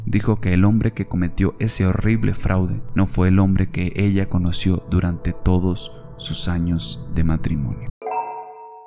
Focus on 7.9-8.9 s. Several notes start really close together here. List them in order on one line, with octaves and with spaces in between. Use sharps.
A4 F#5 A#5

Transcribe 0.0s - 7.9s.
Dijo que el hombre que cometió ese horrible fraude no fue el hombre que ella conoció durante todos sus años de matrimonio.